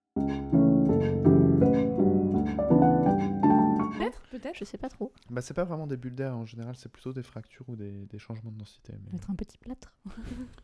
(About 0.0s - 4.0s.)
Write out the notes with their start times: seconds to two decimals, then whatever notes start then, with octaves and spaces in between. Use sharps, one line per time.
0.16 C#2
0.52 C#3 E3 A3 C#4
0.89 F#1 A4
1.25 F#2 C#3 E3 G4
1.61 A1 B4
1.98 G2 F#3
2.34 D2
2.59 D5
2.70 C#3 E3 B3 D4
2.82 F#5
3.06 G2 G5
3.43 D3 F#3 A3 D4 A5
3.50 G5
3.59 A5
3.79 C#6